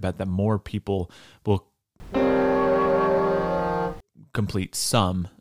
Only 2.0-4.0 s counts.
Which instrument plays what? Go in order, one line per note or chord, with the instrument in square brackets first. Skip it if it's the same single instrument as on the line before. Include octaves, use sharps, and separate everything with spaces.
[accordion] D#3 F3 [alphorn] G3 [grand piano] C4 [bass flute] C#5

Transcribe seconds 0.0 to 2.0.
bet that more people will